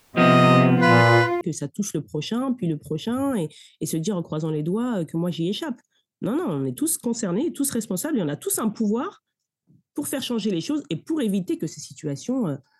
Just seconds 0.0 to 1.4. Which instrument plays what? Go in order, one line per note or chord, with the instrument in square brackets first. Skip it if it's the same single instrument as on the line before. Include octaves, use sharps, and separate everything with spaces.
[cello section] C3 [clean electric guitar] F3 B3 [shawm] D#5
[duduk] A#2 [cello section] F4 [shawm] B4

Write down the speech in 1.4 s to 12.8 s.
que ça touche le prochain, puis le prochain, et, se dire en croisant les doigts euh, que moi, j'y échappe. Non, non, on est tous concernés, tous responsables, et on a tous un pouvoir pour faire changer les choses et pour éviter que ces situations